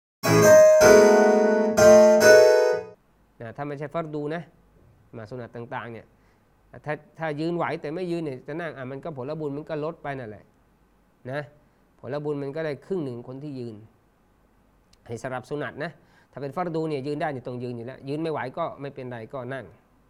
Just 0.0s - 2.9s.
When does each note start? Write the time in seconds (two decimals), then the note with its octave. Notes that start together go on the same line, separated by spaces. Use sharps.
0.23 A1 A2 C#3 E4 G#5 C#6
0.42 C5 D#5 G#5 A#5
0.81 G#3 A3 B3 E4 F#4 A#4
1.77 A3 F4 G4 D#5
2.21 D#4 F#4 G#4 A4 B4